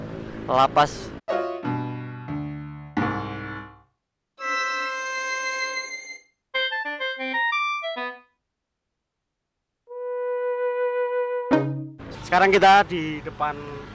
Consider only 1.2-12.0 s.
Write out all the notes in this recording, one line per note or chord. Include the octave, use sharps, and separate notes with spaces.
F4 F#4 C#5 D#5 E5
G2 B2
D2
C2 G#2
C5 E6 B6
C7
C5
A5
D4
C5
C4
A#5
D6
E5
B3
B4
C#3 C#4 D#4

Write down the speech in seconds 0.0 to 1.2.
lapas.